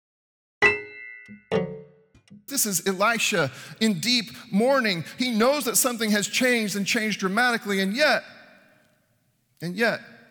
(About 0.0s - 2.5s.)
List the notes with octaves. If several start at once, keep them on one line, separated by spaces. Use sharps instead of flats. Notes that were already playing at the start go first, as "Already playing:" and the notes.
G#4 B5 B6 C7 E7
F2 D3 F#3